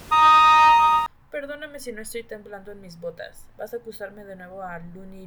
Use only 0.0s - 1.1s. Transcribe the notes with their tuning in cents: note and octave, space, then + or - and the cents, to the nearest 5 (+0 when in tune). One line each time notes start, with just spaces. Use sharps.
A#5 +0 D#6 +0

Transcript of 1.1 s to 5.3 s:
Perdóname si no estoy temblando en mis botas. ¿Vas a acusarme de nuevo a Looney